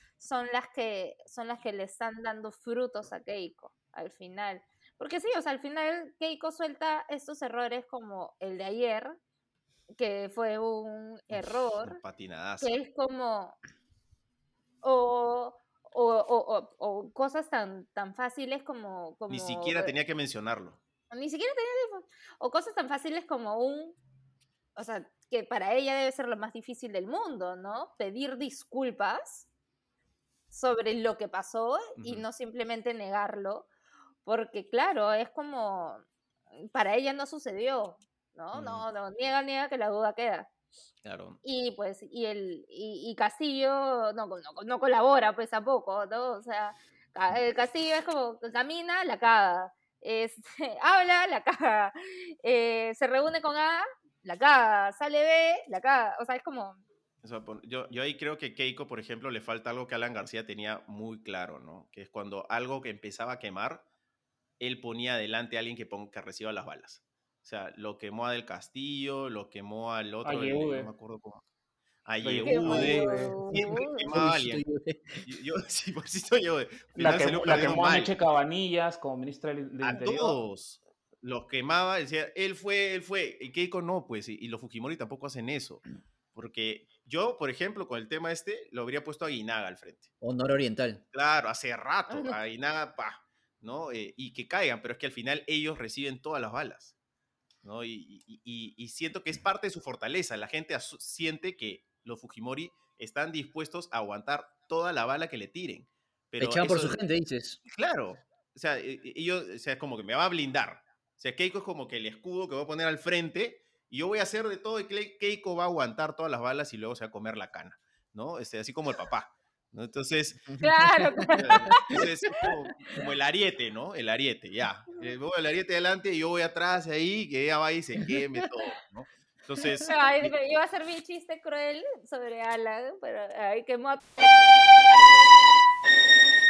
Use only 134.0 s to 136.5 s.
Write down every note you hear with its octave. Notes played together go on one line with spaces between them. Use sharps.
G5
B5
A#6